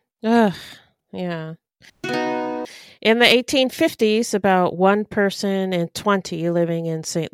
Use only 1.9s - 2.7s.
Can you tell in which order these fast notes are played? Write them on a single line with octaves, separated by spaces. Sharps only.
F#4 B3 D#4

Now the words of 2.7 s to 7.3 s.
In the 1850s, about one person in 20 living in St.